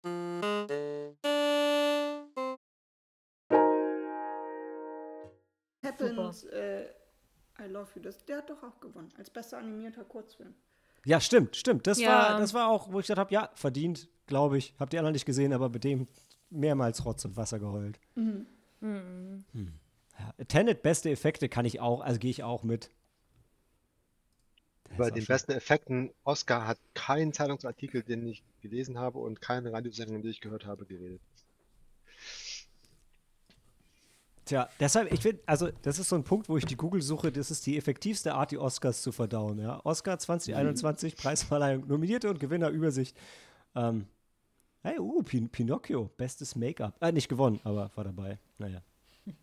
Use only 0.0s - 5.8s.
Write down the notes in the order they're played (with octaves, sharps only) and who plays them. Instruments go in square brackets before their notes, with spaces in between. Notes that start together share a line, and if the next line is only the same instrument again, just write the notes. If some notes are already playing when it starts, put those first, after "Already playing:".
[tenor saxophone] F3
G#3
D3
D4
C4
[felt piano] D#4 F#4 A#4 C5 G#5 A#5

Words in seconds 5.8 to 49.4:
Happens, äh, I Love You, das, der hat doch auch gewonnen. Als bester animierter Kurzfilm. Ja, stimmt, stimmt. Das, Ja. war, das war auch, wo ich gedacht habe, ja, verdient, glaube ich. Habt ihr anderen nicht gesehen, aber mit dem mehrmals Rotz und Wasser geheult. Hm. Ja, Tenet, beste Effekte kann ich auch, also gehe ich auch mit. Auch den besten Effekten, Oscar hat keinen Zeitungsartikel, den ich gelesen habe und keine Radiosendung, die ich gehört habe, geredet. Tja, deshalb, ich finde, also das ist so ein Punkt, wo ich die Google-Suche, das ist die effektivste Art, die Oscars zu verdauen. Ja? Oscar 2021, Preisverleihung, Nominierte und Gewinner, Übersicht. Ähm, hey, uh, Pin Pinocchio, bestes Make-up. Äh, nicht gewonnen, aber war dabei. Naja.